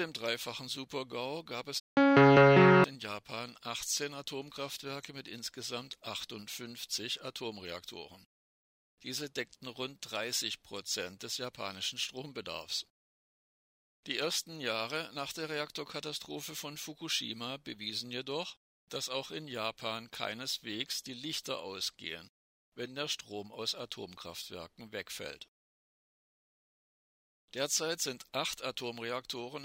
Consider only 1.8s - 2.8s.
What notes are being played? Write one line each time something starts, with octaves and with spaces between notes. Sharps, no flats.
C#4
C#3
C#3
F#3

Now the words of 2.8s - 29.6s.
in Japan 18 Atomkraftwerke mit insgesamt 58 Atomreaktoren. Diese deckten rund 30 Prozent des japanischen Strombedarfs. Die ersten Jahre nach der Reaktorkatastrophe von Fukushima bewiesen jedoch, dass auch in Japan keineswegs die Lichter ausgehen, wenn der Strom aus Atomkraftwerken wegfällt Derzeit sind acht Atomreaktoren